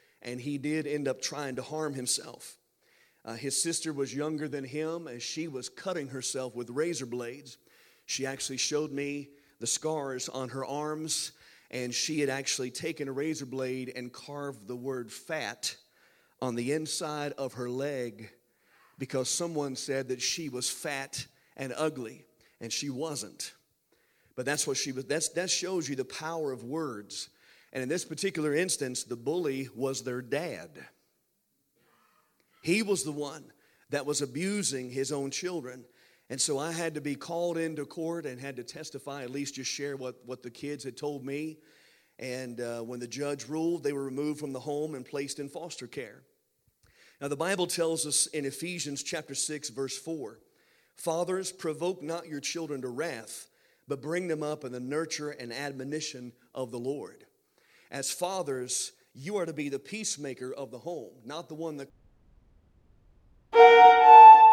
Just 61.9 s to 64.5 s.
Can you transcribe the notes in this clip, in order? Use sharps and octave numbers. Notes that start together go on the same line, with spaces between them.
A#4 F#5
A5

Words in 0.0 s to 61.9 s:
and he did end up trying to harm himself. Uh, his sister was younger than him, and she was cutting herself with razor blades. She actually showed me the scars on her arms, and she had actually taken a razor blade and carved the word fat on the inside of her leg because someone said that she was fat and ugly, and she wasn't. But that's what she was, that's, that shows you the power of words. And in this particular instance, the bully was their dad. He was the one that was abusing his own children. And so I had to be called into court and had to testify, at least just share what, what the kids had told me. And uh, when the judge ruled, they were removed from the home and placed in foster care. Now, the Bible tells us in Ephesians chapter 6, verse 4 Fathers, provoke not your children to wrath, but bring them up in the nurture and admonition of the Lord. As fathers, you are to be the peacemaker of the home, not the one that